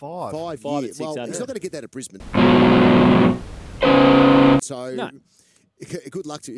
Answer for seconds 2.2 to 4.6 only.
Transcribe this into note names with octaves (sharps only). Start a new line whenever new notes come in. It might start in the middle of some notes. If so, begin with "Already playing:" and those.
G#2 B2 F3 F#3
C#3 C#4 B4 C5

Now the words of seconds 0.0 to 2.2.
Five. Five. Five year. at Well, 600. he's not going to get that at Brisbane.